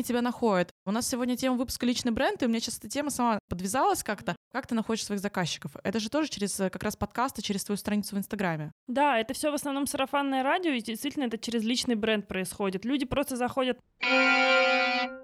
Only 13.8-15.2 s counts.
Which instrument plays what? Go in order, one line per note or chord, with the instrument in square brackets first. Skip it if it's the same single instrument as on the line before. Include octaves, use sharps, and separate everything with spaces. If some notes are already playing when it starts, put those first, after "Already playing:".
[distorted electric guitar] B3 [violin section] C4 F6 D7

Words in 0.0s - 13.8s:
тебя находят? У нас сегодня тема выпуска личный бренд, и у меня сейчас эта тема сама подвязалась как-то. Как ты находишь своих заказчиков? Это же тоже через э, как раз подкасты, через твою страницу в Инстаграме. Да, это все в основном сарафанное радио, и действительно это через личный бренд происходит. Люди просто заходят